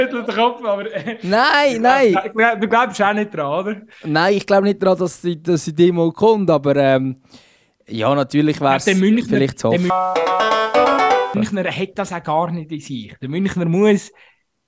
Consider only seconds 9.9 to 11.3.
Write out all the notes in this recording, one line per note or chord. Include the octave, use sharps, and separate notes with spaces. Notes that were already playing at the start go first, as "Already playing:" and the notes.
Already playing: F#3
E3
F#3
A3
A3
B3 D4
C#4 E4
F#4 A4
G4 B4